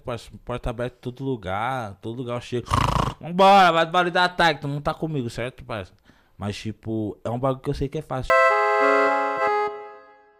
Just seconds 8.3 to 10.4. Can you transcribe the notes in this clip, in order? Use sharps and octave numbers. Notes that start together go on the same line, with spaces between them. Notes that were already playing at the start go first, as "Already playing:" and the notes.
Already playing: C5 E5
G#4
C#4
G#4
G#4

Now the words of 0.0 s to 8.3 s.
parça? Porta aberta em todo lugar, todo lugar eu chego. Vambora, vai barulho da ataque, todo mundo tá comigo, certo, parça? Mas, tipo, é um bagulho que eu sei que é fácil.